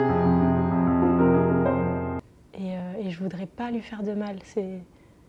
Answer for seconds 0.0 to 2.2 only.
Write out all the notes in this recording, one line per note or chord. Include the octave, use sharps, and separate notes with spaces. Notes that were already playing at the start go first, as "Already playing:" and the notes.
Already playing: C3 G#4
F2
F2
C3
C3
F2
F2
F3
C3 A#4
C3 G#4
C3 A#4
F2 C5
F2